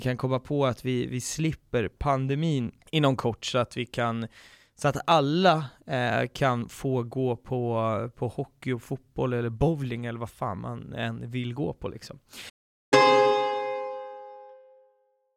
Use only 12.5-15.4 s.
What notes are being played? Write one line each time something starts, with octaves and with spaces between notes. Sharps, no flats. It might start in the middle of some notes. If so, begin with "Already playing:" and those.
G#4 C5